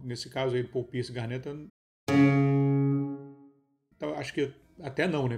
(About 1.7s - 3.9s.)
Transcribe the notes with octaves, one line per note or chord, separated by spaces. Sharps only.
C#3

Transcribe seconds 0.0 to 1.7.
Nesse caso aí, Paul Pierce Garnett,